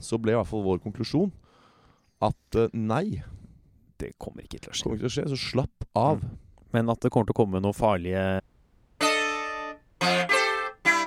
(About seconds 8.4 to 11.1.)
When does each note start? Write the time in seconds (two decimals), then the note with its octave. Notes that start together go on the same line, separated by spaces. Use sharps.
9.01 D4 A4 D#5
10.01 F2 F3
10.29 G4 A4 C5
10.85 G3 E4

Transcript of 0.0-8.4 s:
så ble i hvert fall vår konklusjon at uh, nei, Det kommer ikke til å skje. kommer ikke til å skje. Så slapp av. Men at det kommer til å komme noen farlige